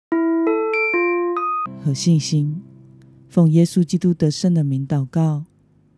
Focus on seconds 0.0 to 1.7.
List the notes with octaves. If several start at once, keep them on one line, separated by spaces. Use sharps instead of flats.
E4
A4
D7
F4
D#6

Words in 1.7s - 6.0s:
和信心。奉耶稣基督得胜的名祷告，